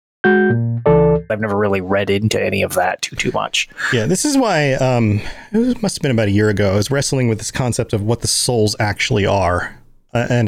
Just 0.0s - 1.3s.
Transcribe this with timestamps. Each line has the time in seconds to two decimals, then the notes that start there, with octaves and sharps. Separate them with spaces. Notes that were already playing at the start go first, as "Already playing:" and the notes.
0.24 G#3 F#4 G6
0.50 A#2
0.86 C#2 E3 A4 D5